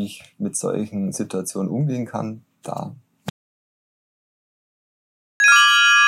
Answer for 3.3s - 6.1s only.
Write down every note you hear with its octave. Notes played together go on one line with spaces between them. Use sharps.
D6 F6 G#6 D#7 F#7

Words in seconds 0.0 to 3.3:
ich mit solchen Situationen umgehen kann, da